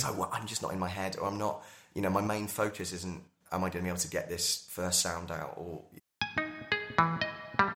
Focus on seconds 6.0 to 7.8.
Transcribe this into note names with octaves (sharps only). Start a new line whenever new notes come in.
G#5
D#4
G#4
E3
D#5
G3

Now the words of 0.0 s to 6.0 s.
Because I'm just not in my head, or I'm not. You know, my main focus isn't. Am I going to be able to get this first sound out, or